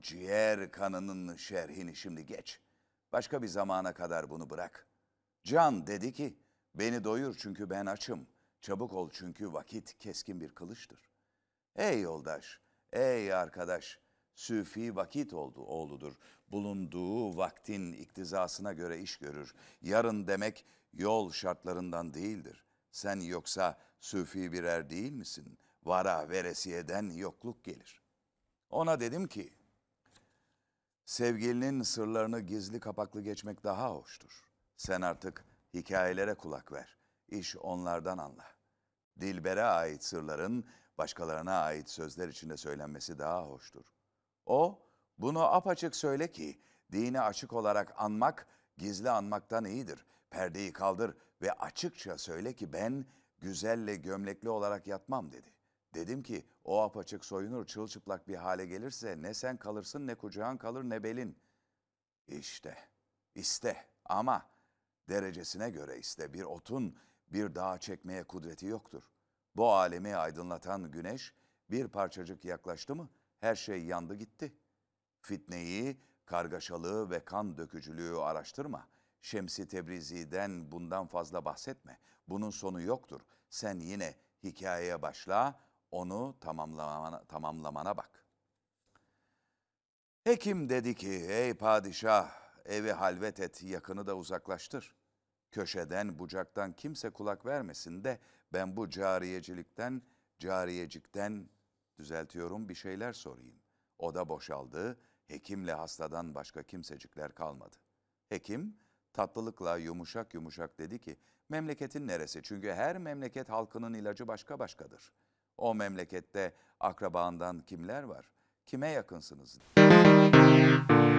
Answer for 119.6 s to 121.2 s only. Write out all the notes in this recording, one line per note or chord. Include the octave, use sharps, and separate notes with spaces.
D#3 G3
F3 G#3
D#3 G3
C3 D#3
A#2 D3